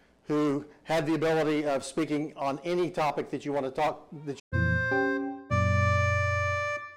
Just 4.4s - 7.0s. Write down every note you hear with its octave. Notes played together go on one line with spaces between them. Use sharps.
F2 A#2 E3 C5
C#4 G4 G5
F#2 A#2 D5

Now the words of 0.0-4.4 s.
who had the ability of speaking on any topic that you want to talk that